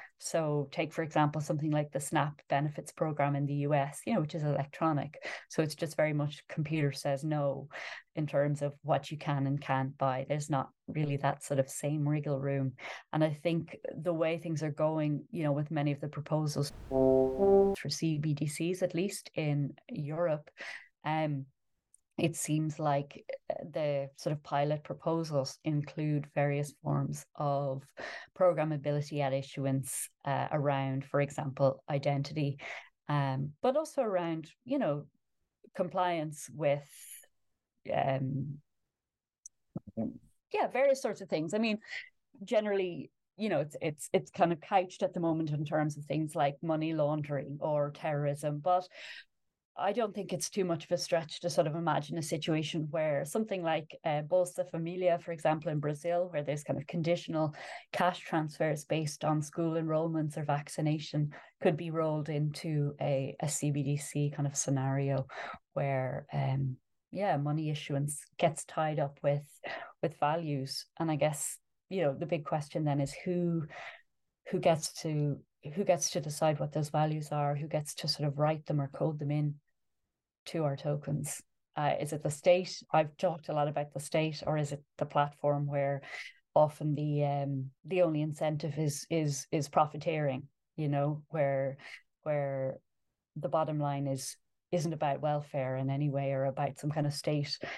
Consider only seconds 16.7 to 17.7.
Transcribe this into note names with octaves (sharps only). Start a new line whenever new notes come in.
C3
G3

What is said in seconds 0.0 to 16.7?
So take for example something like the SNAP benefits program in the US, you know, which is electronic. So it's just very much computer says no in terms of what you can and can't buy. There's not really that sort of same wriggle room. And I think the way things are going, you know, with many of the proposals